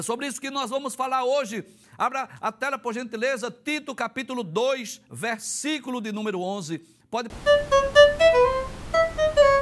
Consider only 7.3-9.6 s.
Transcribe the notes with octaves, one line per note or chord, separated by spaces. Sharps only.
D5
C#5
D5
E5
B4
C5
E5
D#5
D5
C#5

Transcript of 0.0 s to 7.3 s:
sobre isso que nós vamos falar hoje. Abra a tela, por gentileza, Tito capítulo 2, versículo de número 11. Pode